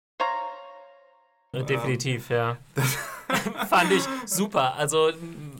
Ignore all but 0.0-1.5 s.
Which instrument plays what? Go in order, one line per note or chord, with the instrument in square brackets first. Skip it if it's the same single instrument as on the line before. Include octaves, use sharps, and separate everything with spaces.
[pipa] C5 C#5 F5 A#5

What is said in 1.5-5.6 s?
Äh, Definitiv, ja. Fand ich super. Also,